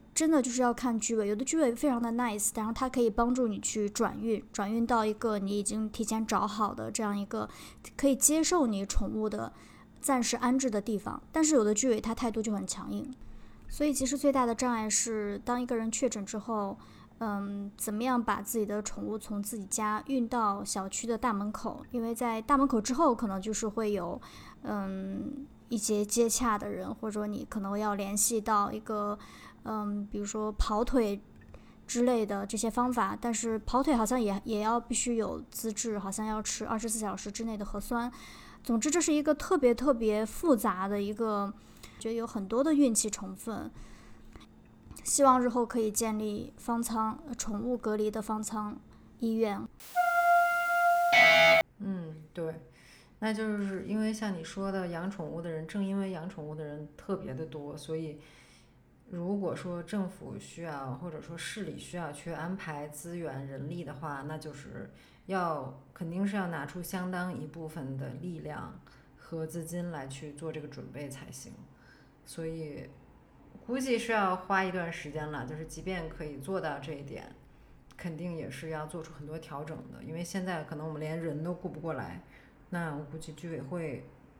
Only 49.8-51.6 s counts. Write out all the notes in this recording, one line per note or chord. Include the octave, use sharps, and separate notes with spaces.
F5
E5 F#5